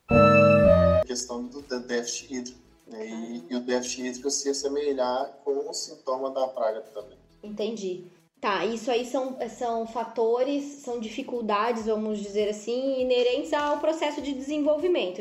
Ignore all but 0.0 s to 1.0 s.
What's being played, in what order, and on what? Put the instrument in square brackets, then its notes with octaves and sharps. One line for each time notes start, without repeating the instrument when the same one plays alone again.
[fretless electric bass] G#2 D3 A#3 [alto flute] D5 [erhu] E6
[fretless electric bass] F2 [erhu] D#5